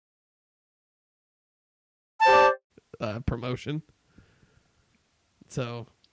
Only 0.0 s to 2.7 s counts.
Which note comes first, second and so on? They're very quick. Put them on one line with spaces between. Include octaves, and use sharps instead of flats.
A5 C5 G4 D5